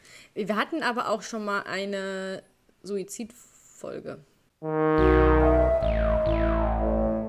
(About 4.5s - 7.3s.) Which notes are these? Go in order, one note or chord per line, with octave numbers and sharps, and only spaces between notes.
D#3
B1 F#4
E5
A1 D#5
A1 E4
A2 C#5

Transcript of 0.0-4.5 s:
Wir hatten aber auch schon mal eine Suizidfolge.